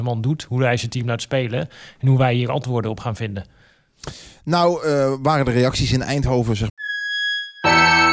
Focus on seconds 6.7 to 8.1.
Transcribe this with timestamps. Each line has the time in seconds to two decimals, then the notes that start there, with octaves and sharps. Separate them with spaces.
6.80 G#6
7.64 E2 D5 A5 E6 G6 B6 C#7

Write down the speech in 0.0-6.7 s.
man doet, hoe hij zijn team laat spelen en hoe wij hier antwoorden op gaan vinden. Nou, uh, waren de reacties in Eindhoven zeg